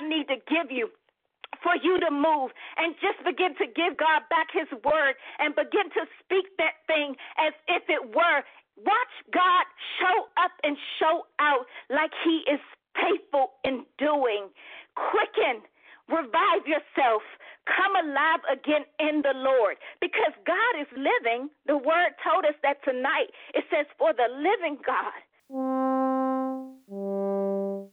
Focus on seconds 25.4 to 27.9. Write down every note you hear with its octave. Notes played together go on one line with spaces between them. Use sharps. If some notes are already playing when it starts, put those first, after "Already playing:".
C4
G3